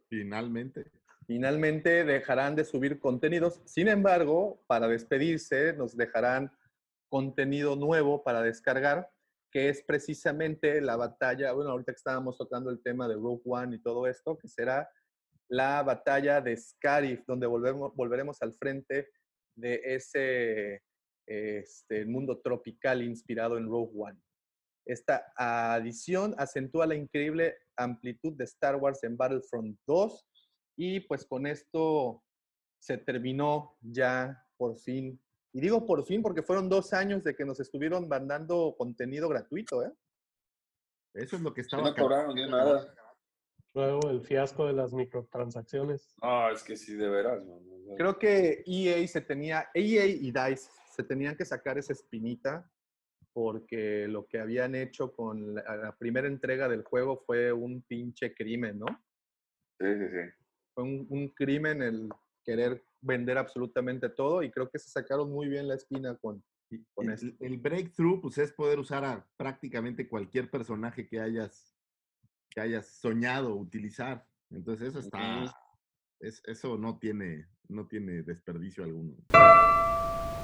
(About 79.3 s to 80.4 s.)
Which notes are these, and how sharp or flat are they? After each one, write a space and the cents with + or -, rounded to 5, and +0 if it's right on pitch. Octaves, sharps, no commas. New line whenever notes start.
E5 +30 D6 -15